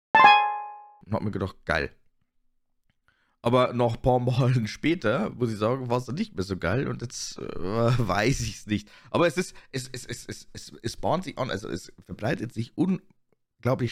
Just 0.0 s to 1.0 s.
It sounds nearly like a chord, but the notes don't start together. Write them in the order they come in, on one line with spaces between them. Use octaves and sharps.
A5 C6 G#5